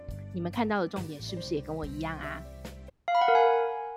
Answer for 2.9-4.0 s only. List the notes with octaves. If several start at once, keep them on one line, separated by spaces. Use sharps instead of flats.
F5
B5
F#5
A#4
G#5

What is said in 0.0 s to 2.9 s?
你们看到的重点是不是也跟我一样啊？